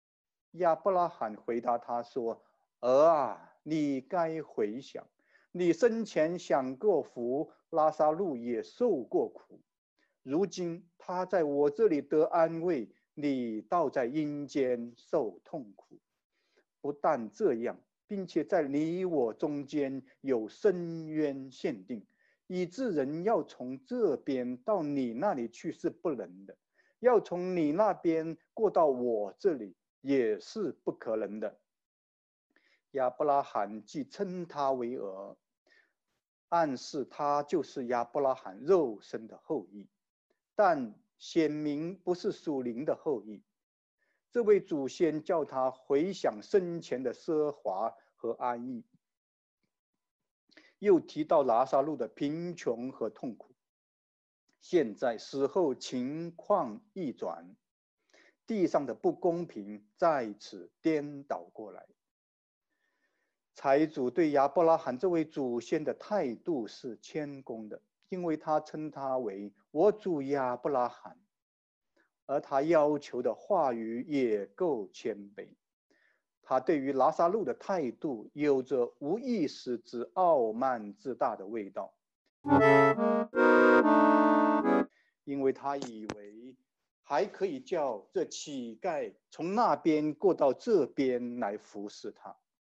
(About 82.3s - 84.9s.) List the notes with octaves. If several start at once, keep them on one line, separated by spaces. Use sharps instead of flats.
G2 C#3 C#4 D4
C#3 A4 E5
G#3 A#3
B3 D#4 F#4 A#4 C5
A3 D4 D#4
G3 B3 C#4 E4 G#4